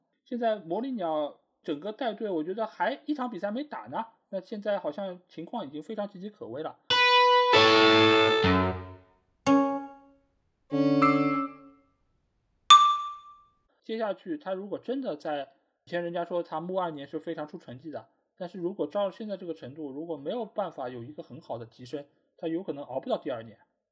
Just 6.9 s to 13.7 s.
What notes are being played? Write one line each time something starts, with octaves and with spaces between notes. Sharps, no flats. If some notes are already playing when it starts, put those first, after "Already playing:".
B4
E4 A4 C#5
F#2
C#4
D3 C#4
D6 E6 C7
D6